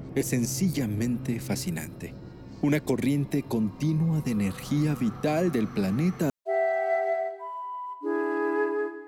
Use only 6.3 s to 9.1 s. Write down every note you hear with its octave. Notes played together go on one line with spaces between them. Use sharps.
G4 E5 F#5
B5
D4 E4 G#4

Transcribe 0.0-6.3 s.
es sencillamente fascinante una corriente continua de energía vital del planeta